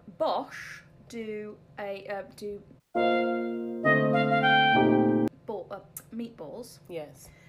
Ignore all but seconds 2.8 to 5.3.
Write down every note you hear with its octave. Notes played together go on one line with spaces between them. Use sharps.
A#3 F4 C5 D#5 F5
D3 A3 C4 D#5
F5
F5
G5
A#2 A3 C4 D#4 G4